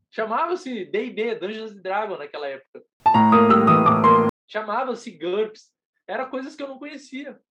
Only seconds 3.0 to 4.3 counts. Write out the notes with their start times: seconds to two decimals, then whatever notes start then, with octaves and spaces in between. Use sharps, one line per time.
3.06 A5
3.14 A2 A#5
3.32 A#3 D#6
3.50 G3 E6
3.67 E3 D#6
3.86 A2 D6
4.04 A#3 C6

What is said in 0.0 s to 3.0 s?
Chamava-se D&D, Dungeons Dragons naquela época.